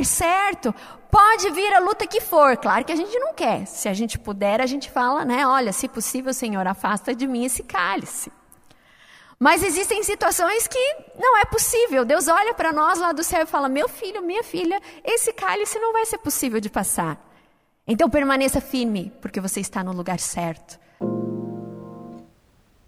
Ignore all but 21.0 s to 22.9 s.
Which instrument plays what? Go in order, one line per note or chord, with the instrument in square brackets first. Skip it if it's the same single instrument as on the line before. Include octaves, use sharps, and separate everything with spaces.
[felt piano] A#2 E3 G#3 F4 C5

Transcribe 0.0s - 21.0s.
certo, pode vir a luta que for. Claro que a gente não quer. Se a gente puder, a gente fala, né? Olha, se possível, Senhor, afasta de mim esse cálice. Mas existem situações que não é possível. Deus olha para nós lá do céu e fala: Meu filho, minha filha, esse cálice não vai ser possível de passar. Então permaneça firme, porque você está no lugar certo.